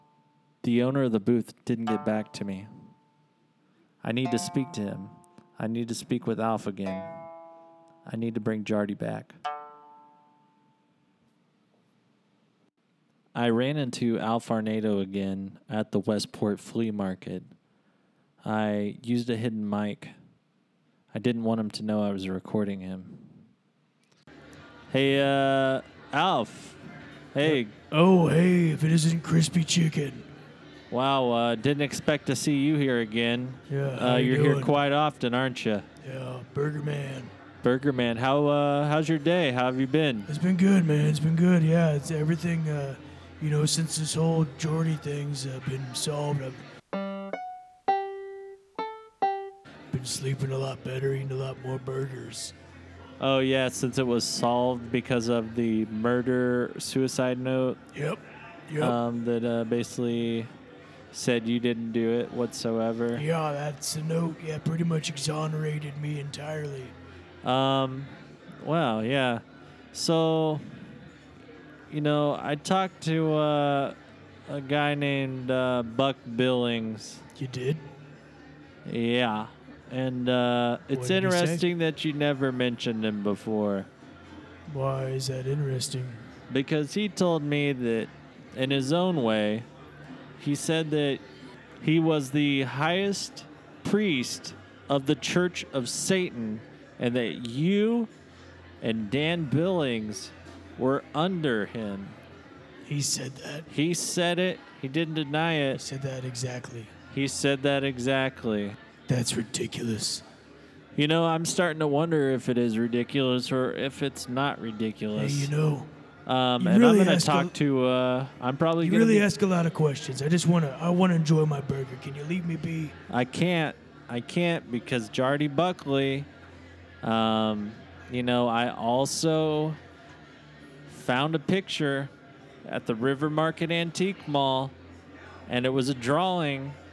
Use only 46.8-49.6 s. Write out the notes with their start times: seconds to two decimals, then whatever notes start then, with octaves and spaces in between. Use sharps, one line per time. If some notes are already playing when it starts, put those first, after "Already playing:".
46.93 G3
47.33 F#5
47.88 G4
48.79 A4
49.22 G4